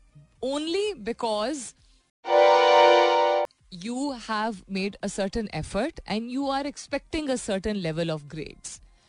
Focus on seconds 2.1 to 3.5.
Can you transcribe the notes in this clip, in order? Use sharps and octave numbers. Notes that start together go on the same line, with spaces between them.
F4 A#4 B4 D5 F#5 G5